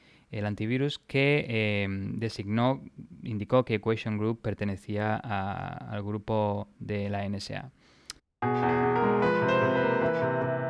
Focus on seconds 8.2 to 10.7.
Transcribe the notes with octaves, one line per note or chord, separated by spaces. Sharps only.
B2 G#4
E2
G#4
E2
A#4
G#3
F3 B4
C3
C5
C3
B4
A#3
E3 B4
C3
C3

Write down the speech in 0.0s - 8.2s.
el antivirus que em, designó, indicó que Equation Group pertenecía al grupo de la NSA.